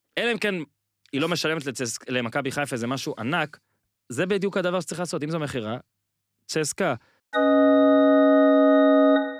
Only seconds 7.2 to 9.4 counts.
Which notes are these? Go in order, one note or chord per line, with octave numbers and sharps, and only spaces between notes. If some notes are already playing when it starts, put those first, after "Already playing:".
C#4 B4 D#5 D#6